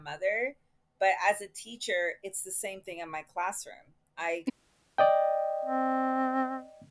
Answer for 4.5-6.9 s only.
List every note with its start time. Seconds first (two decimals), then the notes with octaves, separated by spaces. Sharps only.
4.98 D5 D#5 G5
5.65 C4